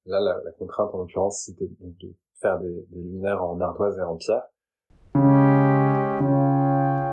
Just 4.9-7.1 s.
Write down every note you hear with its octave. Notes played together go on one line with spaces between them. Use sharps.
C#3 G#3 C#4 G4
C#3 C#4 F4 G#4 C#5 G5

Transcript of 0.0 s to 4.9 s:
là, la, la, contrainte en l'occurrence, c'était donc de faire des, des, luminaires en ardoise et en pierre,